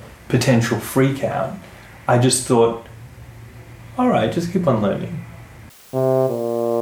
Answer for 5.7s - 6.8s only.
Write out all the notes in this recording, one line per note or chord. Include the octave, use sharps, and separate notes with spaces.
C3
A#2